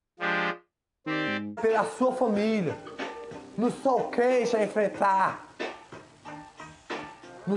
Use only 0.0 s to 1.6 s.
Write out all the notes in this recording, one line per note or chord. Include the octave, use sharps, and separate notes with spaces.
F3 G#3 D4 G4
D#3 C4 G4 D5
G#2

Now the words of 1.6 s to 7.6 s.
pela sua família. No sol quente a enfrentar. No